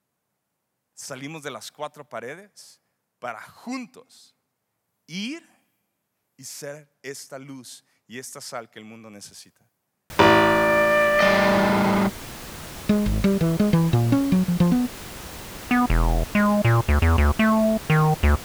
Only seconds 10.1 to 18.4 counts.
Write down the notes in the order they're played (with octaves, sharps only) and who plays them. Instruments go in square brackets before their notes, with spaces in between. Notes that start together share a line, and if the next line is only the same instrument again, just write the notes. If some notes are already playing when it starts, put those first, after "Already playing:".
[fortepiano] A1 [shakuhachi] D5
[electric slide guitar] A2 G3 D#5
[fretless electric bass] G#3
G#1
G3
E3
G#3
E3
A#2
C#4
F#3
F3
F3
B3
[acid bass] B3
E1
G#3
A#2
D2
E2
D2
A3
D#3
D2